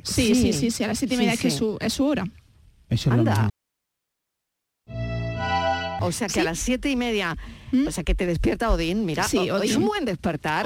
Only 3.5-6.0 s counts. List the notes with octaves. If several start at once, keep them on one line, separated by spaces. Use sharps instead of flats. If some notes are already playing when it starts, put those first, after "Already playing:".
A#1 E5
F2 E5 G5 B5 F#6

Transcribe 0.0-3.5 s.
Sí, Sí. sí, sí, a las siete y media es que sí. es su, es su hora. Eso es lo Anda,